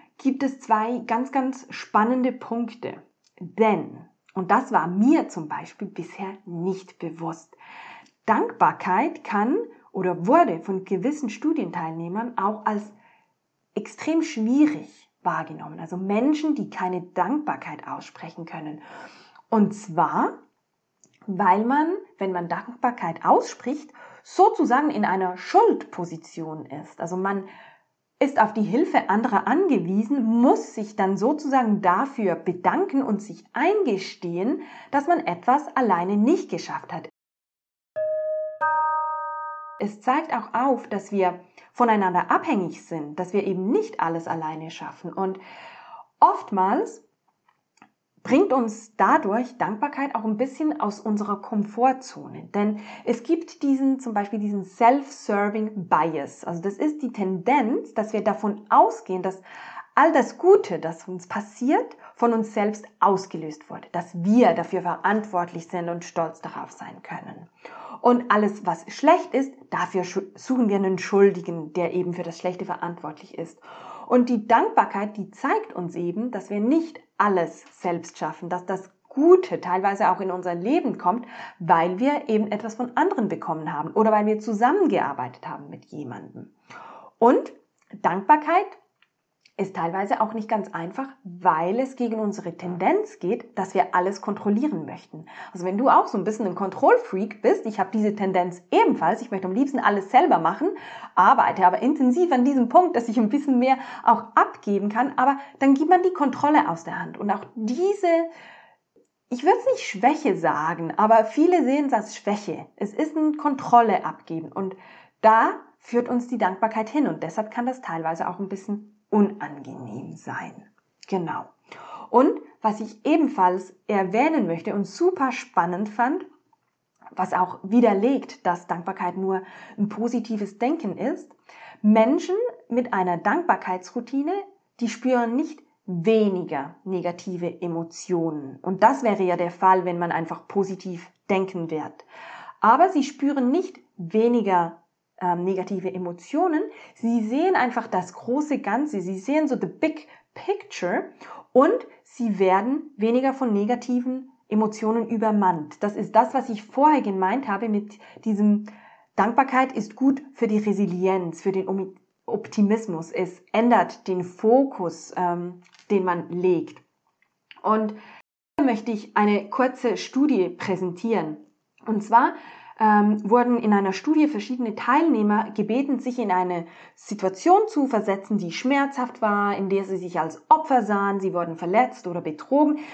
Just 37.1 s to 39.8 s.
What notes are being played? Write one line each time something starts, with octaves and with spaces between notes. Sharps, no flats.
D#5
D5 A#5 D#6 G6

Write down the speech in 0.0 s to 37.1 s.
gibt es zwei ganz, ganz spannende Punkte. Denn und das war mir zum Beispiel bisher nicht bewusst. Dankbarkeit kann oder wurde von gewissen Studienteilnehmern auch als extrem schwierig wahrgenommen. Also Menschen, die keine Dankbarkeit aussprechen können. Und zwar, weil man, wenn man Dankbarkeit ausspricht, sozusagen in einer Schuldposition ist. Also man ist auf die Hilfe anderer angewiesen, muss sich dann sozusagen dafür bedanken und sich eingestehen, dass man etwas alleine nicht geschafft hat.